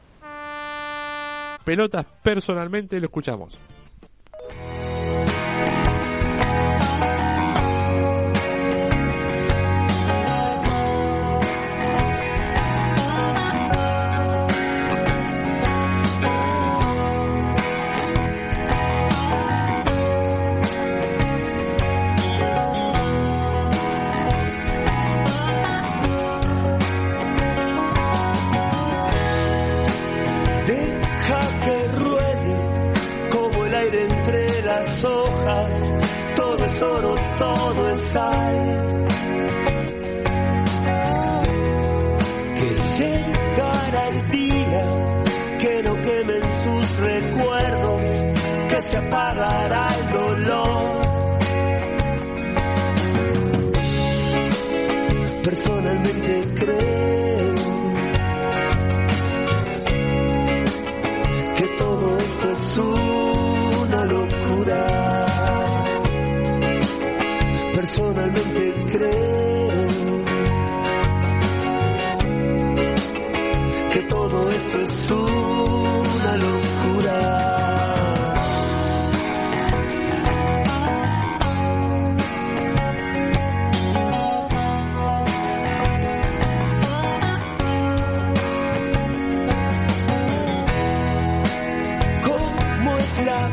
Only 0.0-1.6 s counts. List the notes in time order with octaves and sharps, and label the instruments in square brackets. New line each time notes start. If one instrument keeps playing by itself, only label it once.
[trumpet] D4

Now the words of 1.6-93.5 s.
pelotas, personalmente lo escuchamos. La